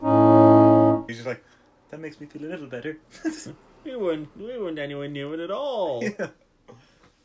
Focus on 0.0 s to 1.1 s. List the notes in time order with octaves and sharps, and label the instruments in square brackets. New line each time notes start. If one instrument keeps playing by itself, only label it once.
[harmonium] A2 C#4 D#4